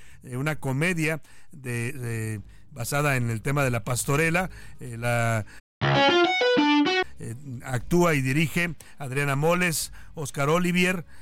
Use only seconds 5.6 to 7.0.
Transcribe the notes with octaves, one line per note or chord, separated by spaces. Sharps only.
C#2
C#4
F4
F#5
B4
D4
F#4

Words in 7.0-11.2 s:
eh, actúa y dirige Adriana Moles, Oscar Olivier,